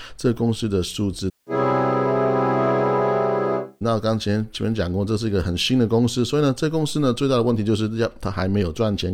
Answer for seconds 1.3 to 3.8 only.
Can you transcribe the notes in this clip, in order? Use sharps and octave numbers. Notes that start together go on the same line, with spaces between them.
C3 F#3 G3 B3 E4 G#4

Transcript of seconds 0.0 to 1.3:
这公司的数字。